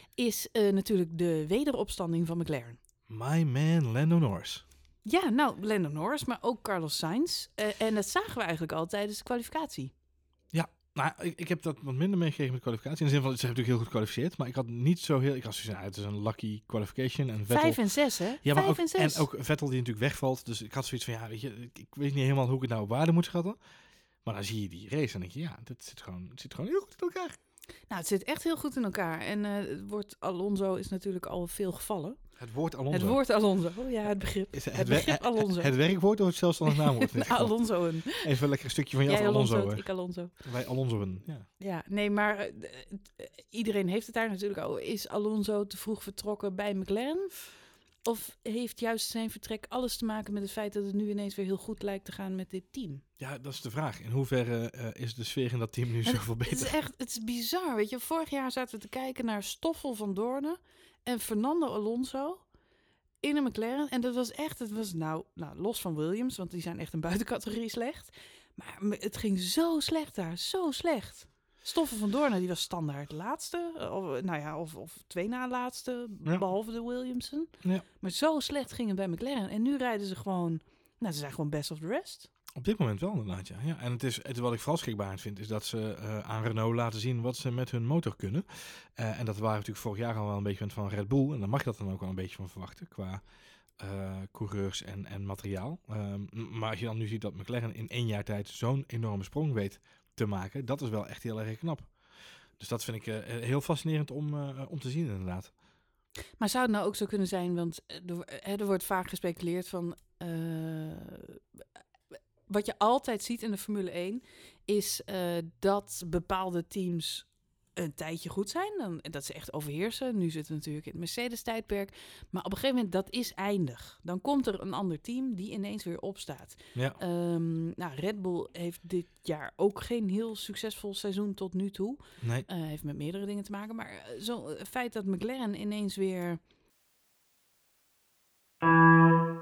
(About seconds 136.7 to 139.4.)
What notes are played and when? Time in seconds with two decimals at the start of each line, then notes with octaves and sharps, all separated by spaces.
138.62 E3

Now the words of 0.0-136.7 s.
is natuurlijk de wederopstanding van McLaren. My man Lando Norris. Ja, nou, Lando Norris, maar ook Carlos Sainz. En dat zagen we eigenlijk al tijdens de kwalificatie. Nou, ik, ik heb dat wat minder meegekregen met kwalificatie. In de zin van, ze hebben natuurlijk heel goed gekwalificeerd. Maar ik had niet zo heel... Ik had zoiets ja, het is een lucky qualification. En Vettel... Vijf en zes, hè? ja, maar Vijf ook, en zes. en ook Vettel die natuurlijk wegvalt. Dus ik had zoiets van, ja, weet je, ik, weet niet helemaal hoe ik het nou op waarde moet schatten. Maar dan zie je die race en denk je, ja, dit zit gewoon, het zit gewoon heel goed in elkaar. Nou, het zit echt heel goed in elkaar. En het woord Alonso is natuurlijk al veel gevallen. Het woord Alonso. Het woord Alonso, oh ja, het begrip. Is het begrip Alonso. Het, werkwoord of het zelfstandig naamwoord? Alonso. en- Even een lekker stukje van je Jij Alonso. Alonso, ik Alonso. Wij Alonsoen, ja. Ja, nee, maar eh, eh, iedereen heeft het daar natuurlijk over. Is Alonso te vroeg vertrokken bij McLaren? Of heeft juist zijn vertrek alles te maken met het feit dat het nu ineens weer heel goed lijkt te gaan met dit team? Ja, dat is de vraag. In hoeverre eh, is de sfeer in dat team nu zoveel Het is beter? echt, het is bizar, weet je. Vorig jaar zaten we te kijken naar Stoffel van Doornen en Fernando Alonso in een McLaren. En dat was echt, het was nou, nou los van Williams, want die zijn echt een buitencategorie slecht. Maar het ging zo slecht daar, zo slecht. Stoffel van Doornen, die was standaard laatste, of, nou ja, of, of twee na laatste, Ja. behalve de Williamson. Ja. Maar zo slecht ging het bij McLaren. En nu rijden ze gewoon, nou, ze zijn gewoon best of the rest. Op dit moment wel inderdaad, ja. ja. En het is, het, wat ik vooral schrikbarend vind, is dat ze eh, aan Renault laten zien wat ze met hun motor kunnen. Eh, en dat waren natuurlijk vorig jaar al wel een beetje van Red Bull. En daar mag je dat dan ook wel een beetje van verwachten, qua eh, coureurs en, en materiaal. Ehm, maar als je dan nu ziet dat McLaren in één jaar tijd zo'n enorme sprong weet te maken, dat is wel echt heel erg knap. Dus dat vind ik heel fascinerend om, om te zien inderdaad. Maar zou het nou ook zo kunnen zijn, want er, er wordt vaak gespeculeerd van... wat je altijd ziet in de Formule 1 is eh, dat bepaalde teams een tijdje goed zijn. Dan, dat ze echt overheersen. Nu zitten we natuurlijk in het Mercedes-tijdperk. Maar op een gegeven moment, dat is eindig. Dan komt er een ander team die ineens weer opstaat. Ja, Ehm, nou, Red Bull heeft dit jaar ook geen heel succesvol seizoen tot nu toe. nee. Eh, heeft met meerdere dingen te maken. Maar eh, zo, het feit dat McLaren ineens weer...